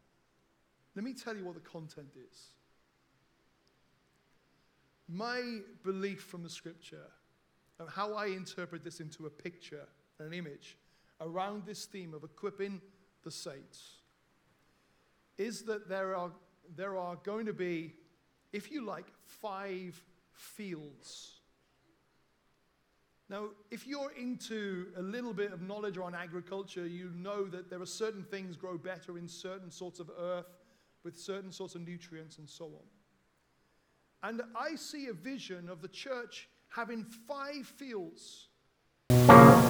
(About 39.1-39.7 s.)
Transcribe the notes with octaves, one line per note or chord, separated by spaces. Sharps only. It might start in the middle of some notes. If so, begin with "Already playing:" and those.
Already playing: B2
C#3 F3 A#3 C#4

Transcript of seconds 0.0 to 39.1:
Let me tell you what the content is. My belief from the scripture of how I interpret this into a picture, an image, around this theme of equipping the saints is that there are, there are going to be, if you like, five fields. Now, if you're into a little bit of knowledge on agriculture, you know that there are certain things grow better in certain sorts of earth with certain sorts of nutrients and so on. And I see a vision of the church having five fields.